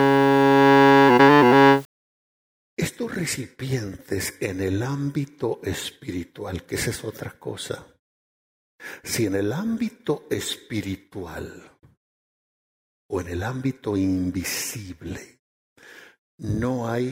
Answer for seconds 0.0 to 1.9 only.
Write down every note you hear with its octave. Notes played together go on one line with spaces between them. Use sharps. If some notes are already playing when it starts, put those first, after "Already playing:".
Already playing: C#3
B2
C#3
D3
B2
C#3